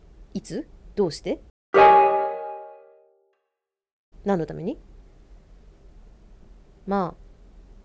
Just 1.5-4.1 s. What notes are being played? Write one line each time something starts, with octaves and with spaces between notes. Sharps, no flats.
G4 A#4 C#5 D#5 G#5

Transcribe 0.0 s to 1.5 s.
いつ？どうして？